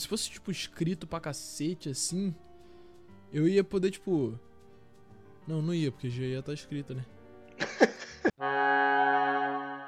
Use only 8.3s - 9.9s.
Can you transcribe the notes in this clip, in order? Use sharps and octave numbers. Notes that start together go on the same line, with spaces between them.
C#3 F#5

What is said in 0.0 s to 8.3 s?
Se fosse, tipo, escrito pra cacete assim. Eu ia poder, tipo. Não, não ia, porque já ia estar escrito, né?